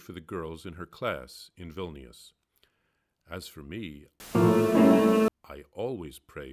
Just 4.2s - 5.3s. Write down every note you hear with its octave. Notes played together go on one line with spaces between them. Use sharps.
A2 F3 A3 A#3
G3 A3 A#3 C#4 E4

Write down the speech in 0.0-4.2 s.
for the girls in her class in Vilnius. As for me,